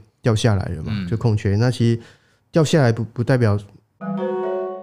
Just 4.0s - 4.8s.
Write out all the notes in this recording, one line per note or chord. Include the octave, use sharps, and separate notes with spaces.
E3 G3 G#3
F#4 B4 C5 A#5
A4 C#5 E5